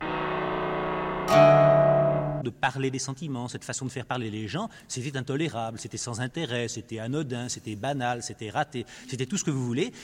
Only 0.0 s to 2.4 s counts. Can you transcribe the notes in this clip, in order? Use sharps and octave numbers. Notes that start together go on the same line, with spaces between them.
D#3 F#3
D3 G#3 F#4 E5 G#5 D#6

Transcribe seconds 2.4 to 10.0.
de parler des sentiments, cette façon de faire parler les gens, c'était intolérable, c'était sans intérêt, c'était anodin, c'était banal, c'était raté, c'était tout ce que vous voulez.